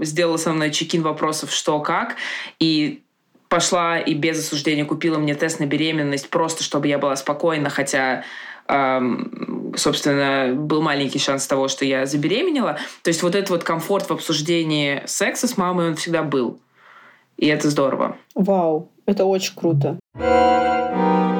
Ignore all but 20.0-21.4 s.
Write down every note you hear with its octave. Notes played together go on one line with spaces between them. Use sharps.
D#2 E4 B4 C5 F#5 F6
F#3 B3 D#4 G4 A#4